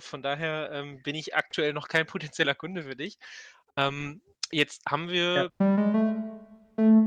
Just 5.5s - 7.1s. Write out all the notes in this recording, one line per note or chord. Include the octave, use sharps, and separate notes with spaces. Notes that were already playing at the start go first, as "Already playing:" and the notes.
G3
G#3
A3
A3